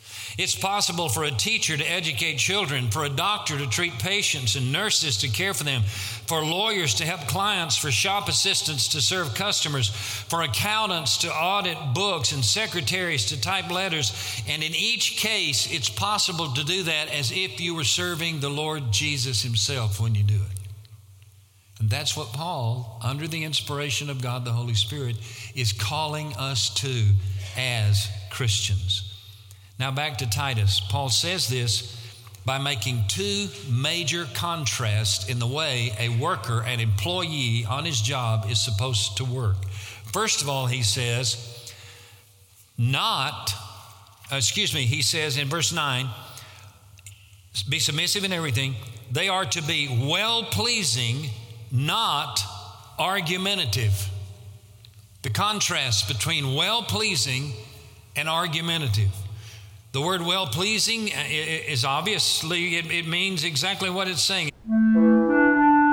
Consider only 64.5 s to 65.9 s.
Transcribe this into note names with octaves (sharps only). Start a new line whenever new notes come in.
A3
E3
D4
D4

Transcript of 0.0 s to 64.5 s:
It's possible for a teacher to educate children, for a doctor to treat patients, and nurses to care for them, for lawyers to help clients, for shop assistants to serve customers, for accountants to audit books, and secretaries to type letters. And in each case, it's possible to do that as if you were serving the Lord Jesus Himself when you do it. And that's what Paul, under the inspiration of God the Holy Spirit, is calling us to as Christians. Now, back to Titus. Paul says this by making two major contrasts in the way a worker, an employee on his job is supposed to work. First of all, he says, not, uh, excuse me, he says in verse 9, be submissive in everything. They are to be well pleasing, not argumentative. The contrast between well pleasing and argumentative. The word well pleasing uh, is obviously, it, it, means exactly what it's saying.